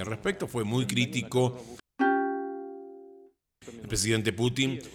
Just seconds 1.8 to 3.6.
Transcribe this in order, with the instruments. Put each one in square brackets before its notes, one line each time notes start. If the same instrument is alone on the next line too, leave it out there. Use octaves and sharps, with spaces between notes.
[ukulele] C#4 F4 G4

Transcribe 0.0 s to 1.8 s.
Al respecto fue muy crítico